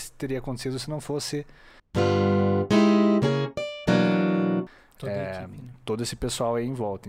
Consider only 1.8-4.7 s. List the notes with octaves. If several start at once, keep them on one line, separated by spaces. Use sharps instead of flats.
G2 D3 G3 B3 F4
G#3 D#4 E4 F#4 G4
C#3 A#3 C#4 G#4
D5
B2 E3 F#3 A#3 D4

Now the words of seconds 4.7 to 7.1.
Toda é, a equipe, né? todo esse pessoal aí em volta.